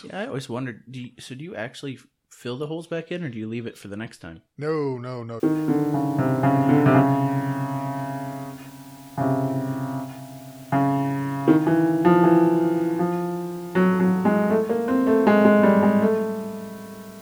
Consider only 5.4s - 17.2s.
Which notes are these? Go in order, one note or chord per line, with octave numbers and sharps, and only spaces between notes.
D#3
D3
C#3
C3
C#3
D3
C3
C#3
C#3
C3
C#3
D#3
E3
F3
E3
F3
F#3
F#3
G#3
A3
A#3
C4
A3
G#3
G#3
G3
G#3
A3